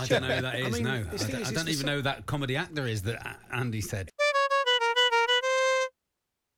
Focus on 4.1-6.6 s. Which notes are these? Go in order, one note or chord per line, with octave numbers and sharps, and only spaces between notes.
D5
C#5
C#5
B4
A#4
B4
A#4
B4
C5